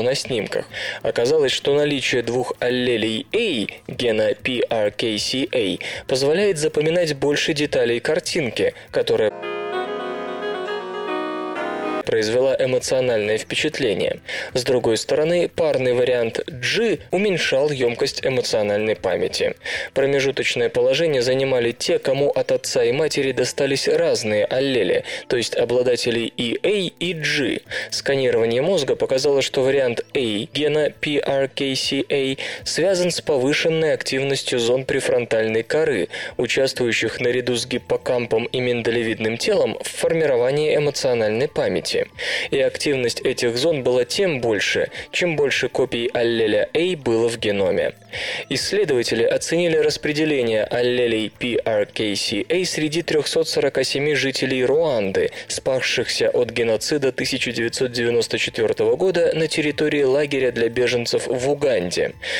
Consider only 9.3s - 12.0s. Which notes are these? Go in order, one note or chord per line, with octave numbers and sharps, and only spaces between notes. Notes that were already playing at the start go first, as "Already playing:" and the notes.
Already playing: A#2 F3 G#3
F4 G#4
F#2 F3 G#3 B3 F#4
G#4
F#4
G#4
F#4
G#4
F#4
B2 F#3 A#3 G#4
F#4
G#4
D#4 F#4
F#2 D#3 G#3 B3 D4 F4
G#4
D#4 F#4